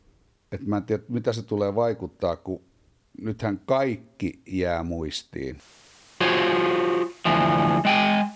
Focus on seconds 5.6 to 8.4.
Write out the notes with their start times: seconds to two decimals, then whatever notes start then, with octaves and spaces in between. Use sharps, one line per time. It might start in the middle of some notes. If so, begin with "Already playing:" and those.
6.21 F4 F#4 G#4 C5 C#5
7.25 D2 E3 F3
7.85 G#3 G5 G#5